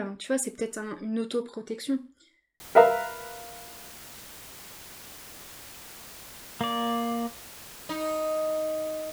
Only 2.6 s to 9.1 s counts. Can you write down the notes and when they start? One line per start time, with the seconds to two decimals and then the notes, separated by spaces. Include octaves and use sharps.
2.75 A#4 B4 E5 F5 A#5
6.61 A#3 D5
7.89 D#4